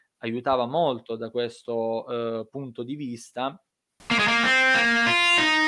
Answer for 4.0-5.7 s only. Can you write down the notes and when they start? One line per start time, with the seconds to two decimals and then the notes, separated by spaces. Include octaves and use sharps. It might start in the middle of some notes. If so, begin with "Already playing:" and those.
4.11 A#3
4.19 G#3
4.28 A#3
4.44 C4
4.74 A#3
5.07 F4
5.38 D#4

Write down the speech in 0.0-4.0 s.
aiutava molto da questo eh, punto di vista.